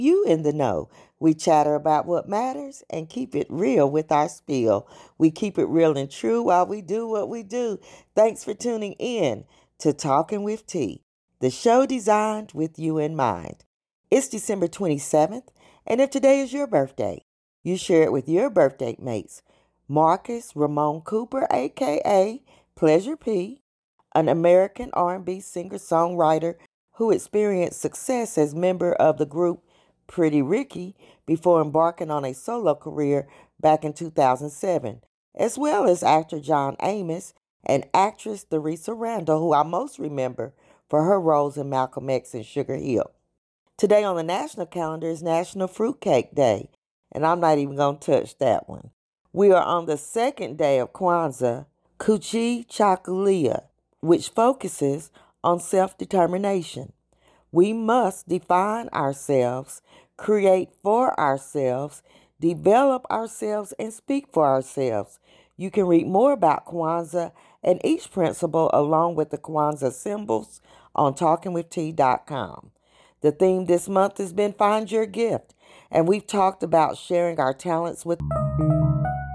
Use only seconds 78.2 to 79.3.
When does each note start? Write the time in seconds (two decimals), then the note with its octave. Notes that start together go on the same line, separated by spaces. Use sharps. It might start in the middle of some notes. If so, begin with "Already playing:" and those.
Already playing: D2
78.31 E5
78.36 C#2 D#5
78.59 D#3 D#5
78.70 E5
78.82 C#2
79.04 C#2 F#5